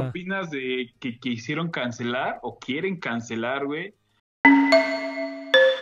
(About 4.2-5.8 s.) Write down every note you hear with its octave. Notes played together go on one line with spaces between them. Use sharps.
C#4
E5
C5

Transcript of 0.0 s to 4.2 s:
¿Qué opinas de que, que hicieron cancelar o quieren cancelar, güey,